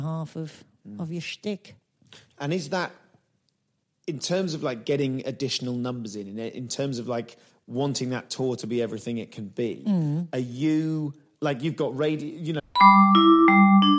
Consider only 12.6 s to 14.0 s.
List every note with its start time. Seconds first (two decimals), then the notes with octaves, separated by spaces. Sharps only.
12.76 B5
12.80 G3 D6
13.15 E4
13.48 G3
13.82 D4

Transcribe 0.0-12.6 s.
half of of your shtick. And is that in terms of like getting additional numbers in, in, in terms of like wanting that tour to be everything it can be? Mm. Are you like you've got radio? You know,